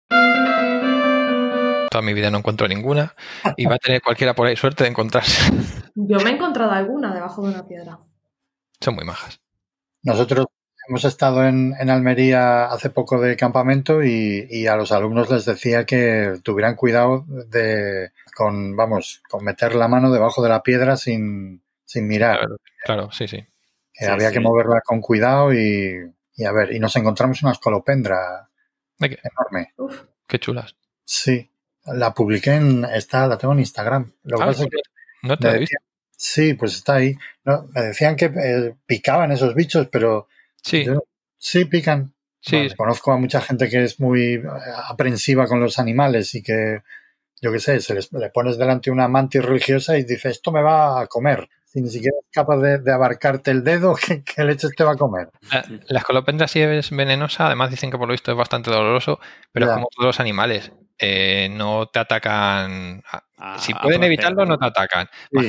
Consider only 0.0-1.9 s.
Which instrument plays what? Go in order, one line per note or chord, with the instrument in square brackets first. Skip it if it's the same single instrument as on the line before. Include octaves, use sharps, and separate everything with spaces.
[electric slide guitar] B3 [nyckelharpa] F5
[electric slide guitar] C4
[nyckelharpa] E5
[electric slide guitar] B3
[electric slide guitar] C4 [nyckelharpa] D5
[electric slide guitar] C4
B3
[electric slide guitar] B3 [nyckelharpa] D5